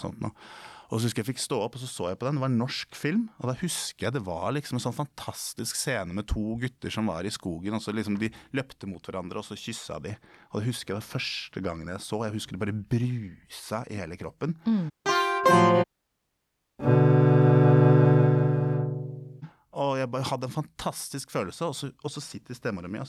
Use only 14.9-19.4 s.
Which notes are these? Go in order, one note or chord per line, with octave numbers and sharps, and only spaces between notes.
F4 G4
A2 F3 F#3 C5
B2 D3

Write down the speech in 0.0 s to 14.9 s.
sånt. Nå. Og så husker jeg jeg fikk stå opp, og så så jeg på den. Det var en norsk film, og da husker jeg det var liksom en sånn fantastisk scene med to gutter som var i skogen, og så liksom de løpte mot hverandre, og så kyssa de. Og da husker jeg det første gangen jeg så, jeg husker det bare brusa i hele kroppen.